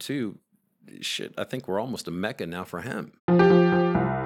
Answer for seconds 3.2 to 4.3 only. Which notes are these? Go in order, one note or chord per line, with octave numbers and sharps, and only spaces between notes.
F3
G4
F3
F3
C2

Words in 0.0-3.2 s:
too, shit. I think we're almost a mecca now for hemp.